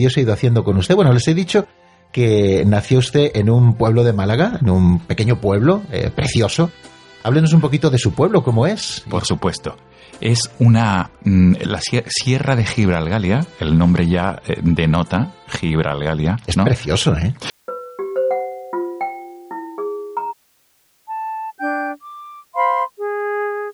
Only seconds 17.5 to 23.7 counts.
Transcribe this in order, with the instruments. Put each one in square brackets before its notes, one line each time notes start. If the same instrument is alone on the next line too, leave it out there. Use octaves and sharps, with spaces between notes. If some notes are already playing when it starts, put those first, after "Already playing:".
[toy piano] B4
G4
C5
F#5
F4
G5
E4
G#4
A#5
[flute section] A5
D4 G5 G6
D6
C5 F5 B5 C6
G#4